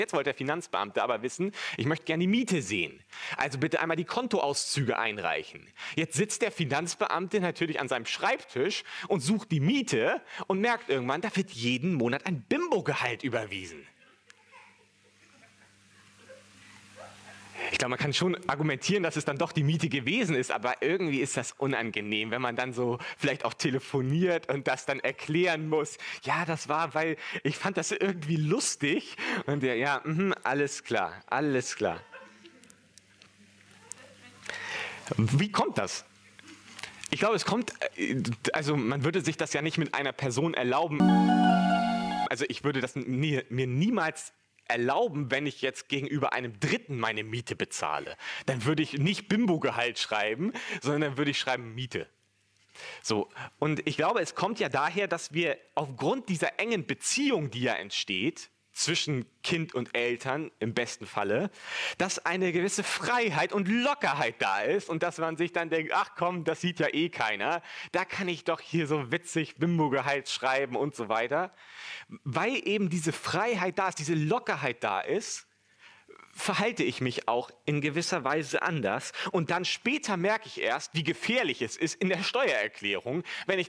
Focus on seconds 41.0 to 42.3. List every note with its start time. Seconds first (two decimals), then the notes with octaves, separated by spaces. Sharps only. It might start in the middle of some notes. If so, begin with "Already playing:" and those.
Already playing: F#3 A#3 D4 F#5
41.09 G#5
41.28 F#5
41.44 F#5
41.49 F5
41.70 F5
42.11 G#5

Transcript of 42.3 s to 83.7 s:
Also ich würde das mir, mir niemals erlauben, wenn ich jetzt gegenüber einem Dritten meine Miete bezahle. Dann würde ich nicht Bimbo-Gehalt schreiben, sondern dann würde ich schreiben Miete. So, und ich glaube, es kommt ja daher, dass wir aufgrund dieser engen Beziehung, die ja entsteht, zwischen Kind und Eltern im besten Falle, dass eine gewisse Freiheit und Lockerheit da ist und dass man sich dann denkt, ach komm, das sieht ja eh keiner, da kann ich doch hier so witzig Bimbo-Gehalt schreiben und so weiter. Weil eben diese Freiheit da ist, diese Lockerheit da ist, verhalte ich mich auch in gewisser Weise anders. Und dann später merke ich erst, wie gefährlich es ist in der Steuererklärung, wenn ich